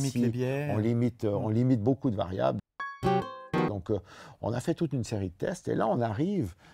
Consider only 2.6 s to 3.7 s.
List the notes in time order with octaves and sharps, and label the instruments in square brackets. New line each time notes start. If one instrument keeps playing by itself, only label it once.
[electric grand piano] C#6 G#6
[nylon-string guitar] C3 F#3 G4
C5
[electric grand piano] D#3 G3 B3 [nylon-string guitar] F3 F#4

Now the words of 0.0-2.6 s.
On limite les biais. On limite, euh, on limite beaucoup de variables.